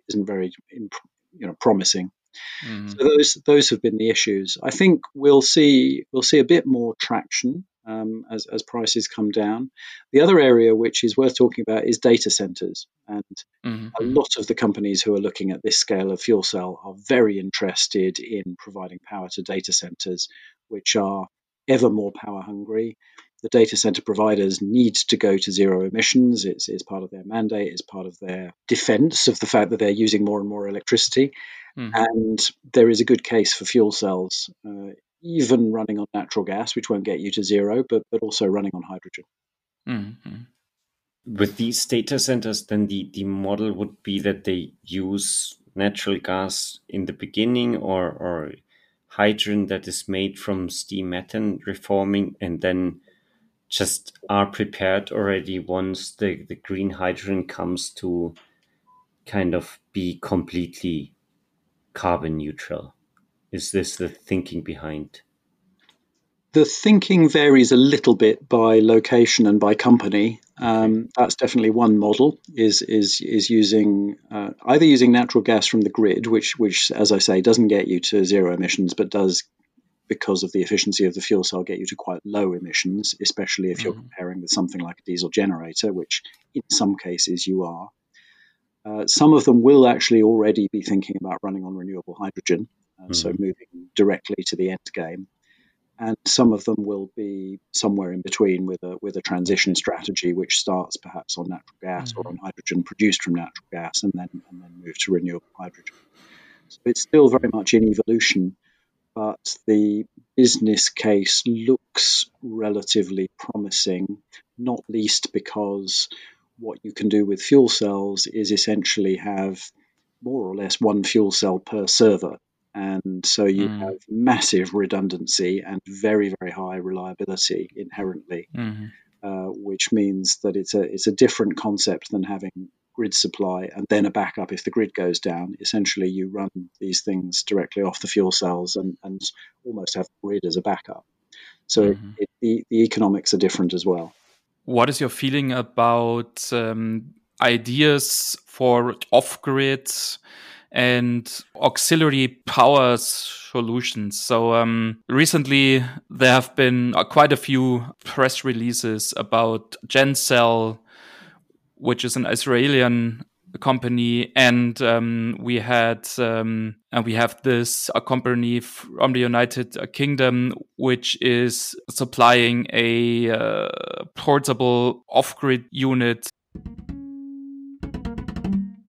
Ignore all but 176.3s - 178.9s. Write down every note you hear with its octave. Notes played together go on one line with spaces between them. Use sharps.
B3
A#3
B3
C#4
C#4
B3
A#3
B3
B3
A#3
G3
A#3